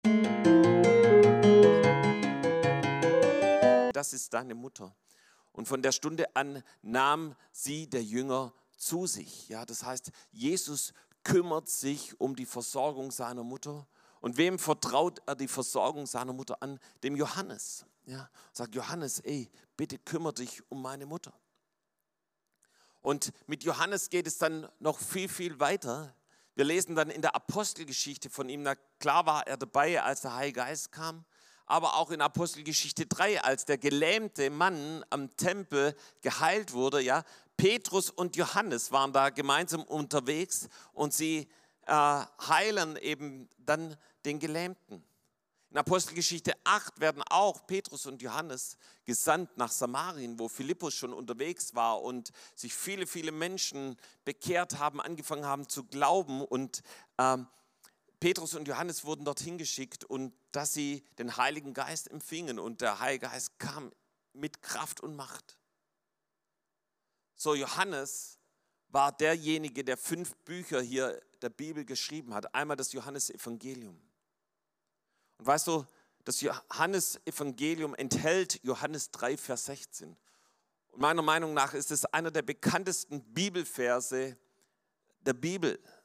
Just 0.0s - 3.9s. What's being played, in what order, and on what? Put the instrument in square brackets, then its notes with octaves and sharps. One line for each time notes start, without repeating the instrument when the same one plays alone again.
[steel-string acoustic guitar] G#3 [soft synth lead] A3
[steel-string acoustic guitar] A#2
[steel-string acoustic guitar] F3 [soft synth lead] E4
[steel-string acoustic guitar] A#2 [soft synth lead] F4
[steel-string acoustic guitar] G#3 [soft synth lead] A#4
[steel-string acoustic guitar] A#2
[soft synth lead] G#4
[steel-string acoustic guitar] A#2
[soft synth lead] G#4
[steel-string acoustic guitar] G#3
E3
C#3
G#3
C#3
E3
C#3
C#3
E3
[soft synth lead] C5
[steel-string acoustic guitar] D4 [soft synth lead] C#5
[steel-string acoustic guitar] G4 [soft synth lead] D5
[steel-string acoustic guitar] B3 [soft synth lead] D#5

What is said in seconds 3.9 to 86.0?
das ist deine Mutter. Und von der Stunde an nahm sie der Jünger zu sich. Ja, das heißt, Jesus kümmert sich um die Versorgung seiner Mutter. Und wem vertraut er die Versorgung seiner Mutter an? Dem Johannes. Ja, sagt Johannes, ey, bitte kümmere dich um meine Mutter. Und mit Johannes geht es dann noch viel, viel weiter. Wir lesen dann in der Apostelgeschichte von ihm, na klar war er dabei, als der Heilige Geist kam aber auch in Apostelgeschichte 3, als der gelähmte Mann am Tempel geheilt wurde, ja, Petrus und Johannes waren da gemeinsam unterwegs und sie äh, heilen eben dann den Gelähmten. In Apostelgeschichte 8 werden auch Petrus und Johannes gesandt nach Samarien, wo Philippus schon unterwegs war und sich viele, viele Menschen bekehrt haben, angefangen haben zu glauben und ähm, Petrus und Johannes wurden dorthin geschickt und dass sie den Heiligen Geist empfingen und der Heilige Geist kam mit Kraft und Macht. So, Johannes war derjenige, der fünf Bücher hier der Bibel geschrieben hat. Einmal das Johannesevangelium. Und weißt du, das Johannesevangelium enthält Johannes 3, Vers 16. Und meiner Meinung nach ist es einer der bekanntesten Bibelverse der Bibel.